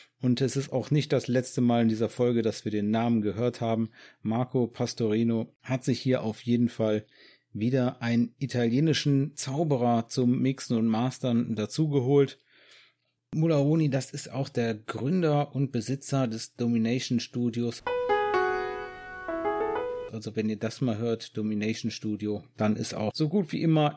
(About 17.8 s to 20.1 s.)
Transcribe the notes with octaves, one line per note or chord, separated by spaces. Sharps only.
B4
G#4
F#4
E4
G#4
A4
B4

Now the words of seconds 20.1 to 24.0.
Also wenn ihr das mal hört, Domination Studio, dann ist auch so gut wie immer